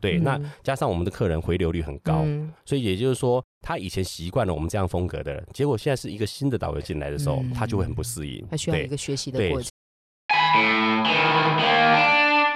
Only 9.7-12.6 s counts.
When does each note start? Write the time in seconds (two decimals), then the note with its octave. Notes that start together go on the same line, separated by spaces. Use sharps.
10.31 G#5 B5
10.54 A2
11.06 D#3 E3
11.59 D#3 A#3
11.94 D4